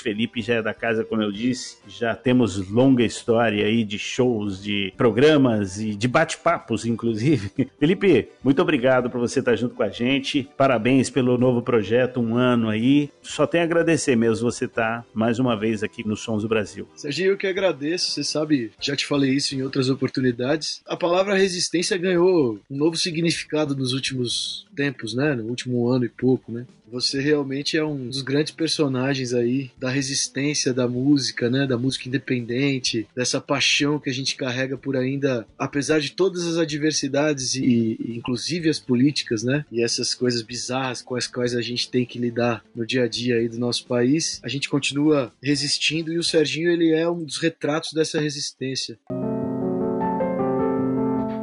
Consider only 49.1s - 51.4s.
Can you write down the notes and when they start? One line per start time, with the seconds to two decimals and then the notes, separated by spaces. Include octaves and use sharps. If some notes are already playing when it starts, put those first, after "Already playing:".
Already playing: C3 F#3 D#5
49.22 A3
49.42 C3
49.61 F#3
49.81 A3
50.01 F#3 A5
50.19 F#3 C5
50.39 C3 G4
50.59 C3 A4
50.78 C3
50.97 A3
51.17 A3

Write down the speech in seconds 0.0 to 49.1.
Felipe já é da casa, como eu disse, já temos longa história aí de shows, de programas e de bate-papos, inclusive. Felipe, muito obrigado por você estar junto com a gente. Parabéns pelo novo projeto, um ano aí. Só tenho a agradecer mesmo você estar mais uma vez aqui no Sons do Brasil. Serginho, eu que agradeço. Você sabe, já te falei isso em outras oportunidades. A palavra resistência ganhou um novo significado nos últimos tempos, né? No último ano e pouco, né? Você realmente é um dos grandes personagens aí da resistência da música, né? Da música independente, dessa paixão que a gente carrega por ainda, apesar de todas as adversidades e, e inclusive as políticas, né? E essas coisas bizarras com as quais a gente tem que lidar no dia a dia aí do nosso país, a gente continua resistindo e o Serginho ele é um dos retratos dessa resistência.